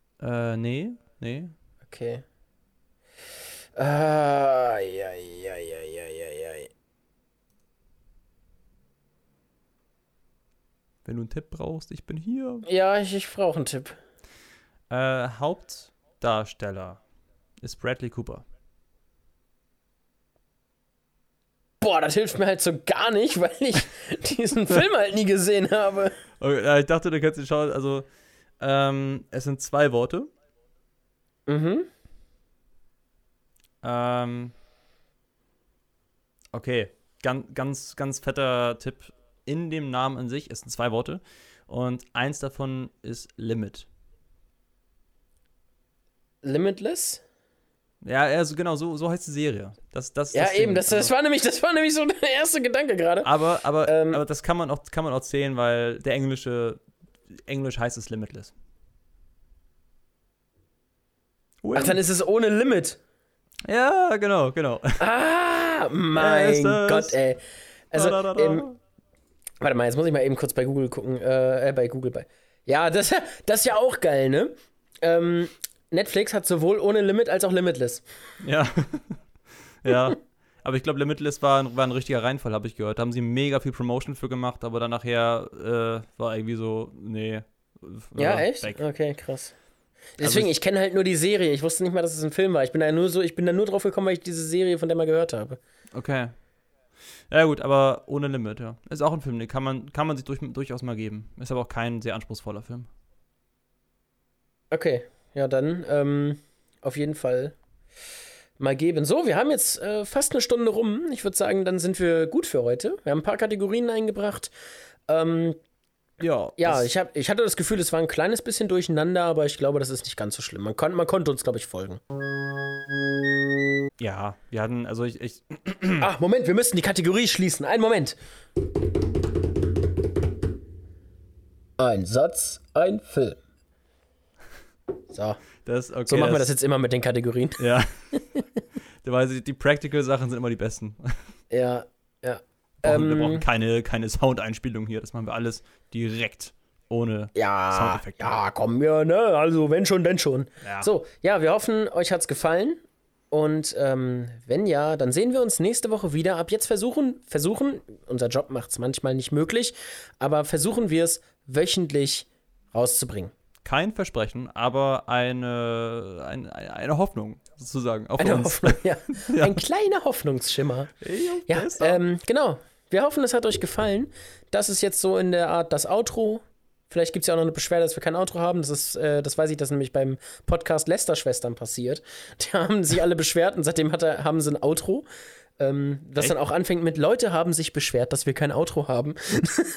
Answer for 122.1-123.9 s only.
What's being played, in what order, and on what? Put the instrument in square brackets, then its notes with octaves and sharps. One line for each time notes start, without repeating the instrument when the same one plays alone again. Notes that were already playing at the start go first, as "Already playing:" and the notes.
Already playing: [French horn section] C#3
[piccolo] G#6
G#6
[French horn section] C#3 [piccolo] G#6
[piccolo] A#6
A#6
B6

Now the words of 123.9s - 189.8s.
Ja, wir hatten, also ich, ich Ach, Moment, wir müssen die Kategorie schließen. Einen Moment. Ein Satz, ein Film. So. Das, okay, so machen wir das jetzt immer mit den Kategorien. Ja. Weil die Practical-Sachen sind immer die besten. Ja, ja. Wir brauchen, ähm, wir brauchen keine, keine Soundeinspielung hier. Das machen wir alles direkt ohne Ja, Soundeffekte. ja, komm, ja, ne? Also, wenn schon, denn schon. Ja. So, ja, wir hoffen, euch hat's gefallen. Und ähm, wenn ja, dann sehen wir uns nächste Woche wieder. Ab jetzt versuchen, versuchen, unser Job macht's manchmal nicht möglich, aber versuchen wir es wöchentlich rauszubringen. Kein Versprechen, aber eine, eine, eine Hoffnung, sozusagen. Auf Eine uns. Hoffnung, ja. Ein kleiner Hoffnungsschimmer. Ja, besser. ähm, genau. Wir hoffen, es hat euch gefallen. Das ist jetzt so in der Art das Outro. Vielleicht gibt es ja auch noch eine Beschwerde, dass wir kein Outro haben. Das ist, äh, das weiß ich, das ist nämlich beim Podcast Lester-Schwestern passiert. Die haben sich alle beschwert und seitdem hat er, haben sie ein Outro. Ähm, das Echt? dann auch anfängt mit Leute haben sich beschwert, dass wir kein Outro haben.